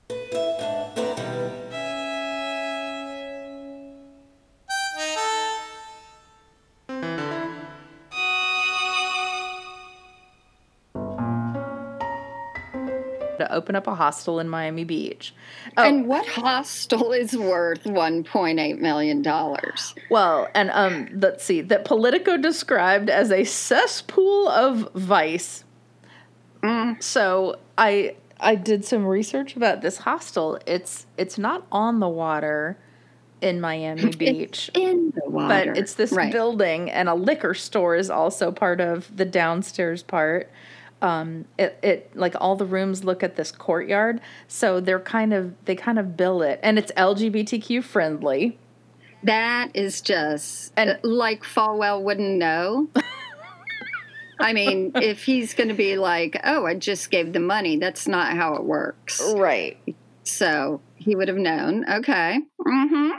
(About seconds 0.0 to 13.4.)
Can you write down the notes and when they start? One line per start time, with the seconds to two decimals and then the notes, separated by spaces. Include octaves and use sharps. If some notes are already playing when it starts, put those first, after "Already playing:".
0.10 B4
0.32 E4 E5
0.59 G#2 D4 E5
0.96 E2 C4 E4 B4 D5 A#5
1.17 B2 D#3 E3 G3
1.72 C#4 E5 G#5
4.69 G5
4.95 D#4
5.16 A4
6.89 C4
7.02 E3
7.18 D3
7.31 E4
8.14 F#4 D#6
10.95 G1
11.18 A#2
11.54 C#4
12.00 A#5
12.55 B6
12.74 C4
12.87 C5
13.21 D5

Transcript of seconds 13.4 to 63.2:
to open up a hostel in Miami Beach? Oh, and what hostel is worth 1.8 million dollars? well, and um, let's see, that Politico described as a cesspool of vice. Mm. So I I did some research about this hostel. It's it's not on the water in Miami Beach. In the water, but it's this right. building and a liquor store is also part of the downstairs part um it, it like all the rooms look at this courtyard so they're kind of they kind of bill it and it's lgbtq friendly That is just And- like Falwell wouldn't know. I mean, if he's going to be like, "Oh, I just gave the money," that's not how it works. right So he would have known. Okay. Mm-hmm.